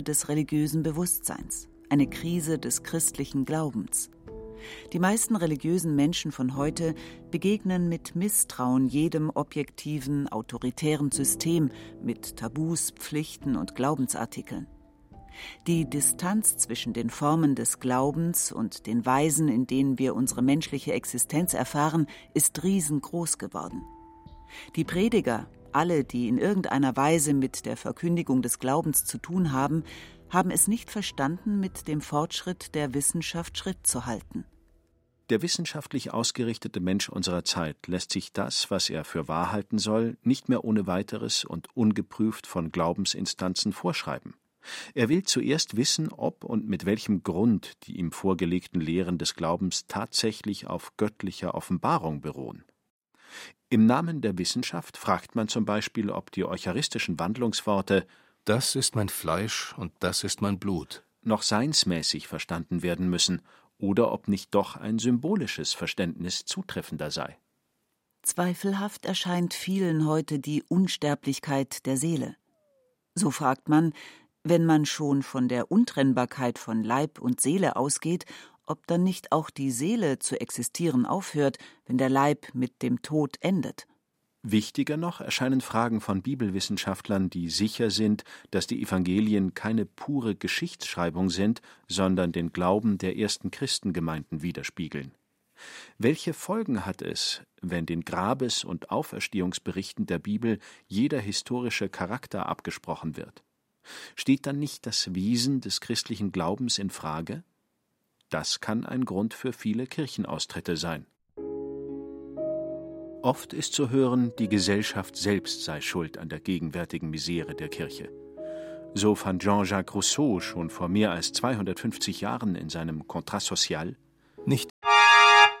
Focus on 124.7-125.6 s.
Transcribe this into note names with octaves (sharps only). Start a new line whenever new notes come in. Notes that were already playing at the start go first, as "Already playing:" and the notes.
G#4 F5 G#5 A#5 D6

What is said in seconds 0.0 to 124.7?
des religiösen Bewusstseins, eine Krise des christlichen Glaubens. Die meisten religiösen Menschen von heute begegnen mit Misstrauen jedem objektiven, autoritären System mit Tabus, Pflichten und Glaubensartikeln. Die Distanz zwischen den Formen des Glaubens und den Weisen, in denen wir unsere menschliche Existenz erfahren, ist riesengroß geworden. Die Prediger, alle, die in irgendeiner Weise mit der Verkündigung des Glaubens zu tun haben, haben es nicht verstanden, mit dem Fortschritt der Wissenschaft Schritt zu halten. Der wissenschaftlich ausgerichtete Mensch unserer Zeit lässt sich das, was er für wahr halten soll, nicht mehr ohne weiteres und ungeprüft von Glaubensinstanzen vorschreiben. Er will zuerst wissen, ob und mit welchem Grund die ihm vorgelegten Lehren des Glaubens tatsächlich auf göttlicher Offenbarung beruhen. Im Namen der Wissenschaft fragt man zum Beispiel, ob die eucharistischen Wandlungsworte Das ist mein Fleisch und das ist mein Blut noch seinsmäßig verstanden werden müssen oder ob nicht doch ein symbolisches Verständnis zutreffender sei. Zweifelhaft erscheint vielen heute die Unsterblichkeit der Seele. So fragt man, wenn man schon von der Untrennbarkeit von Leib und Seele ausgeht, ob dann nicht auch die Seele zu existieren aufhört, wenn der Leib mit dem Tod endet. Wichtiger noch erscheinen Fragen von Bibelwissenschaftlern, die sicher sind, dass die Evangelien keine pure Geschichtsschreibung sind, sondern den Glauben der ersten Christengemeinden widerspiegeln. Welche Folgen hat es, wenn den Grabes- und Auferstehungsberichten der Bibel jeder historische Charakter abgesprochen wird? Steht dann nicht das Wesen des christlichen Glaubens in Frage? Das kann ein Grund für viele Kirchenaustritte sein. Oft ist zu hören, die Gesellschaft selbst sei schuld an der gegenwärtigen Misere der Kirche. So fand Jean-Jacques Rousseau schon vor mehr als 250 Jahren in seinem Contrat social: Nicht